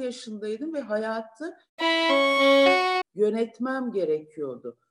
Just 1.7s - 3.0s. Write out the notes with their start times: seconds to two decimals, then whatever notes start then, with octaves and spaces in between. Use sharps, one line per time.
1.80 E4 B5
2.09 C#4 C#6
2.38 C#4
2.66 F#4